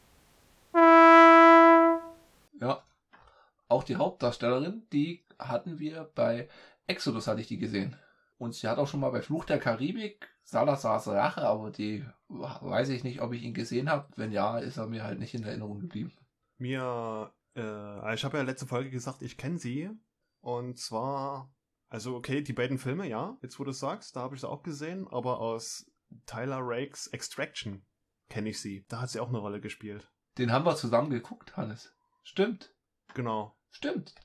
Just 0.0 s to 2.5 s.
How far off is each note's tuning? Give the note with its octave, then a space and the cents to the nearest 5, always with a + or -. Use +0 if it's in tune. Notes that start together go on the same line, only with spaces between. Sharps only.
E4 +5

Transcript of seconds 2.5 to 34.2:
ja. Auch die Hauptdarstellerin, die hatten wir bei Exodus hatte ich die gesehen. Und sie hat auch schon mal bei Fluch der Karibik Salazars Rache, aber die weiß ich nicht, ob ich ihn gesehen habe. Wenn ja, ist er mir halt nicht in Erinnerung geblieben. Mir, äh, ich habe ja letzte Folge gesagt, ich kenne sie. Und zwar, also okay, die beiden Filme, ja, jetzt wo du es sagst, da habe ich sie auch gesehen, aber aus Tyler Rakes Extraction kenne ich sie. Da hat sie auch eine Rolle gespielt. Den haben wir zusammen geguckt, Hannes. Stimmt. Genau. Stimmt.